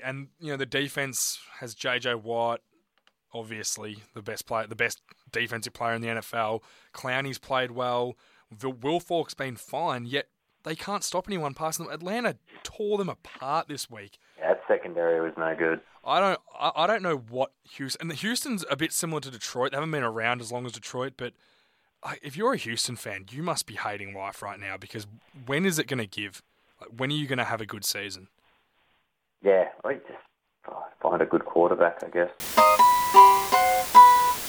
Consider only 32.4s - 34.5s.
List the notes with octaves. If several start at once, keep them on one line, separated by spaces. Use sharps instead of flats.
C5 D#5 A#5 D#6
B5
G4 B5 C6
C5 F#5 C6
B4 B5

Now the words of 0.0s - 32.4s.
And you know the defense has JJ Watt, obviously the best player, the best defensive player in the NFL. Clowney's played well. Will Wilfork's been fine, yet they can't stop anyone passing them. Atlanta tore them apart this week. Yeah, that secondary was no good. I don't, I, I don't know what Houston. And Houston's a bit similar to Detroit. They haven't been around as long as Detroit, but I, if you're a Houston fan, you must be hating life right now because when is it going to give? Like, when are you going to have a good season? Yeah, I just find a good quarterback, I guess.